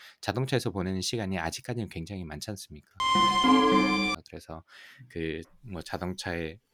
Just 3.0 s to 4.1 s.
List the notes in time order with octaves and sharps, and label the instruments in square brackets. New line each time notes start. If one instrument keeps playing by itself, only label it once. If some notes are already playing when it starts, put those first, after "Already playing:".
Already playing: [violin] C6
[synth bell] G3
C4 D#4 A4
[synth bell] G3 [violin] D6